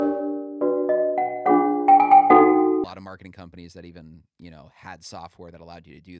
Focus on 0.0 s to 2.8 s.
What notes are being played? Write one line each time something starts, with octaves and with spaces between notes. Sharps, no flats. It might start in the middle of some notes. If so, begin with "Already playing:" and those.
Already playing: D4 G4 A#4 C#5 D5
D4 F#4 B4 D5
D#5
F#5
D4 F4 G#4 C#5 F#5
G5
G#5
G5
D#4 F#4 A4 F#5